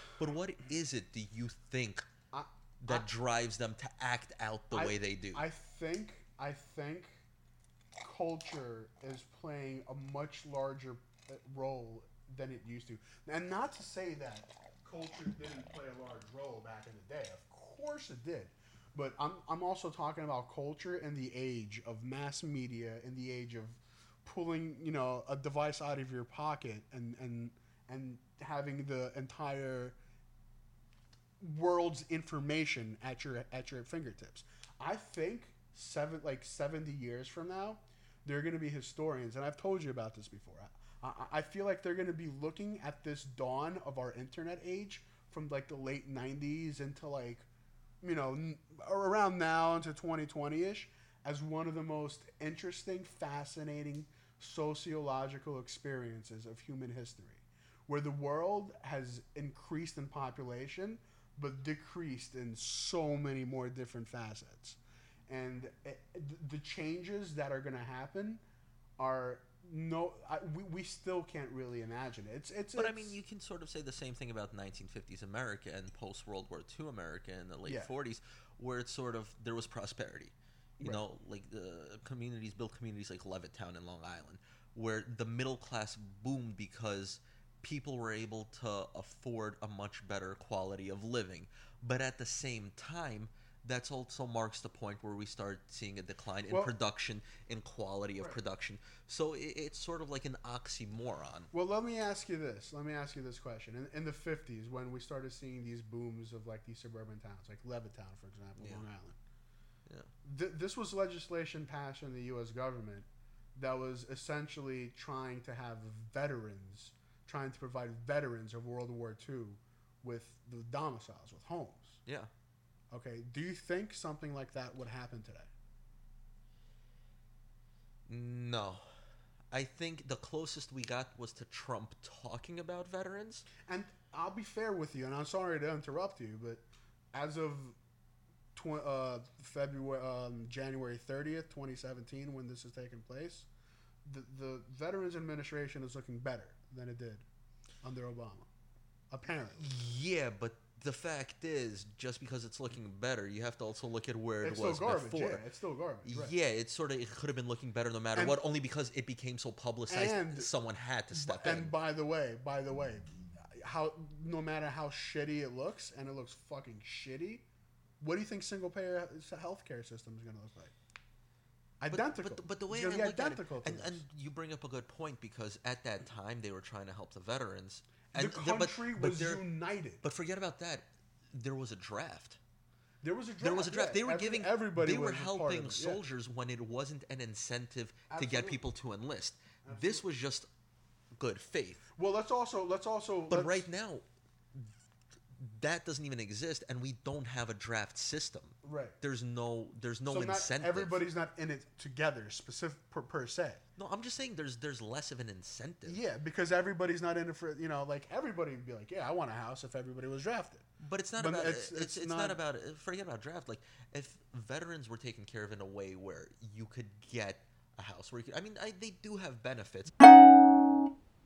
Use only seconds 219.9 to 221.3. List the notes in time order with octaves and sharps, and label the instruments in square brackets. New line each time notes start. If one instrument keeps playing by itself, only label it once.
[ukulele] C#4 D#4 F#5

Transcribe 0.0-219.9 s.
But what is it do you think I, that I- drives them to act out the I- way they do? I think I think culture is playing a much larger uh, role than it used to. And not to say that culture didn't play a large role back in the day. Of course it did. But I'm I'm also talking about culture and the age of mass media, and the age of pulling, you know, a device out of your pocket and and and having the entire world's information at your at your fingertips. I think seven like seventy years from now, they're going to be historians, and I've told you about this before. I, I feel like they're going to be looking at this dawn of our internet age from like the late '90s into like you know around now into 2020 ish as one of the most interesting, fascinating sociological experiences of human history, where the world has increased in population but decreased in so many more different facets. And eh, eh, it, the changes that are going to happen are no, I, we, we still can't really imagine it. It's it's. But it's, I mean, you can sort of say the same thing about 1950s America and post World War II America in the late Yeah. 40s, where it's sort of there was prosperity. You Right. know, like the communities built communities like Levittown and Long Island, where the middle class boomed because people were able to afford a much better quality of living. But at the same time, that's also marks the point where we start seeing a decline in Well- production, in quality of Right. production. So it, it's sort of like an oxymoron. Well, let me ask you this. Let me ask you this question. In, in the 50s, when we started seeing these booms of like these suburban towns, like Levittown, for example, Yeah. Long Island, Yeah. th- this was legislation passed in the U.S. government that was essentially trying to have veterans, trying to provide veterans of World War II with the domiciles, with homes. Yeah. Okay, do you think something like that would happen today? No. I think the closest we got was to Trump talking about veterans. And I'll be fair with you, and I'm sorry to interrupt you, but as of tw- uh, February, um, January 30th, 2017, when this is taking place, the, the Veterans Administration is looking better than it did under Obama. Apparently. Yeah, but the fact is, just because it's looking better, you have to also look at where it It's was still garbage. before. Yeah, it's still garbage. Right. Yeah, it's sort of it could have been looking better no matter And- what. Only because it became so publicized, And- someone had to step and in. And by the way, by the way, how no matter how shitty it looks, and it looks fucking shitty, what do you think single payer healthcare system is going to look like? But- Identical. But, but, the way I look at it, and, and you bring up a good point because at that time they were trying to help the veterans. The And but- country but was there- united. But forget about that. There was a draft. There was a draft. There was a draft. yeah. they were Every- giving everybody. They were was a part of helping yeah. soldiers when it wasn't an incentive to get people to enlist. This was just good faith. Well, let's also let's also. But let's- right now, that doesn't even exist, and we don't have a draft system. right. There's no there's no so not incentive. everybody's not in it together, specific per, per se. No, I'm just saying there's there's less of an incentive. Yeah, because everybody's not in it for you know, like everybody would be like, yeah, I want a house if everybody was drafted. But it's not But about it's- it's, it's, it's not, not- about forget about draft. Like if veterans were taken care of in a way where you could get a house where you could. I mean, I, they do have benefits.